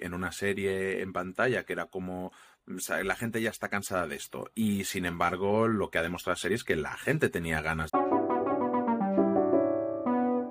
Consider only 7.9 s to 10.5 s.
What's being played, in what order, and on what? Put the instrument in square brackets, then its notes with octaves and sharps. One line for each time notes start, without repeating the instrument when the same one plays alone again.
[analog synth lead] C#4 [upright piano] D4 F#4
[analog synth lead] B3 [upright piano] E4 G4
[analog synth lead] B3 [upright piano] F#4
[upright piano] G4
[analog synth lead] C#4
[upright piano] D4 F#4
[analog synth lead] B3
B3
A#3
G3
[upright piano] E4 G4
D4 F#4
C#4 E4
[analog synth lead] B3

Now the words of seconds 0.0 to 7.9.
en una serie en pantalla, que era como la gente ya está cansada de esto. Y sin embargo, lo que ha demostrado la serie es que la gente tenía ganas